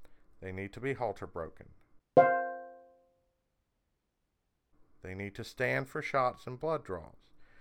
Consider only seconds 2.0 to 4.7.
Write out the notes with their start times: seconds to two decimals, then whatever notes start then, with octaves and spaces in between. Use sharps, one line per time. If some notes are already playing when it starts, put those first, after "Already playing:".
2.17 C5 F5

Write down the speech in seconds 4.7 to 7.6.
They need to stand for shots and blood draws.